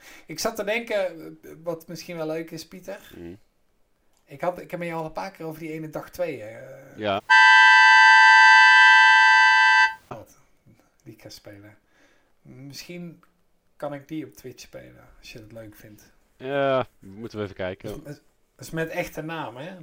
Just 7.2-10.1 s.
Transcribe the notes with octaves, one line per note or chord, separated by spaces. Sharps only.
A5 B5 G6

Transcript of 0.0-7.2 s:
ik zat te denken, wat misschien wel leuk is, Pieter. Mm. Ik, had, ik heb met je al een paar keer over die ene dag 2 eh Ja.